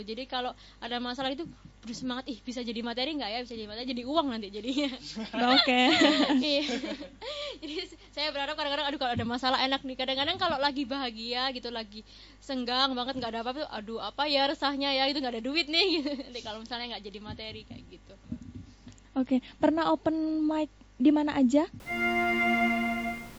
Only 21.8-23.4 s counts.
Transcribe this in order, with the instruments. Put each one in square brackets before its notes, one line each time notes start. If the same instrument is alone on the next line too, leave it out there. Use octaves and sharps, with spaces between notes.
[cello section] A#3 F4 F5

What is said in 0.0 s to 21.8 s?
Jadi kalau ada masalah itu bersemangat ih bisa jadi materi nggak ya? Bisa jadi materi jadi uang nanti jadinya. Oke. Iya. jadi saya berharap kadang-kadang aduh kalau ada masalah enak nih. Kadang-kadang kalau lagi bahagia gitu lagi senggang banget nggak ada apa-apa tuh aduh apa ya resahnya ya? Itu nggak ada duit nih. Gitu. nanti kalau misalnya nggak jadi materi kayak gitu Oke, pernah open mic di mana aja